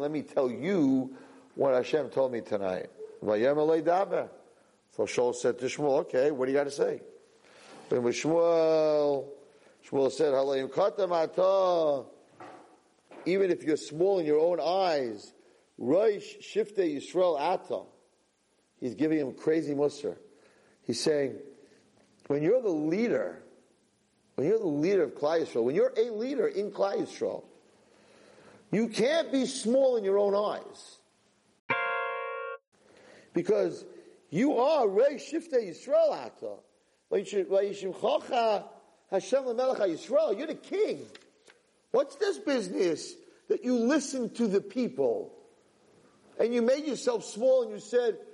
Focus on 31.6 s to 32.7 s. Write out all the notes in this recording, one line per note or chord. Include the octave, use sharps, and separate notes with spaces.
A#4 C5 C#5 F5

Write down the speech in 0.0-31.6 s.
Let me tell you what Hashem told me tonight. So Shaul said to Shmuel, okay, what do you got to say? Shmuel, Shmuel said, even if you're small in your own eyes, Roish Shifte Yisrael Ata. He's giving him crazy musr. He's saying, when you're the leader, when you're the leader of Klal Yisrael, when you're a leader in Klal Yisrael, you can't be small in your own eyes.